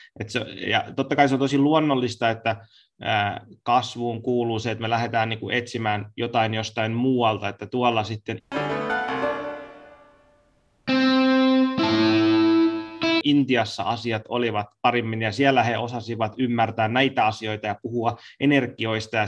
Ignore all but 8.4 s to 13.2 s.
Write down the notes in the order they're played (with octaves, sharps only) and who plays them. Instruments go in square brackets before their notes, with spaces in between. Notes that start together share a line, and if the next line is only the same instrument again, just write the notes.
[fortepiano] D3 G3 C#4
A3 B3
A4 F5 F#5
C2
D4
[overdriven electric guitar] C4
E4 A5
E4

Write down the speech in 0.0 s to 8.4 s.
Et se, ja totta kai se on tosi luonnollista, että kasvuun kuuluu se, että me lähdetään niin kuin etsimään jotain jostain muualta, että tuolla sitten